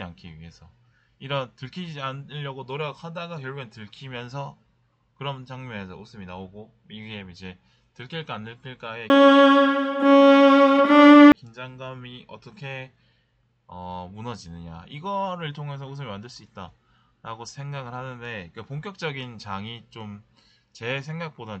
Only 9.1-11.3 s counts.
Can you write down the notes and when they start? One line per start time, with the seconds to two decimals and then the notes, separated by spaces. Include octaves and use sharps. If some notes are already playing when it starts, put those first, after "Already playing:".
Already playing: C#4
10.02 C#4
10.87 D4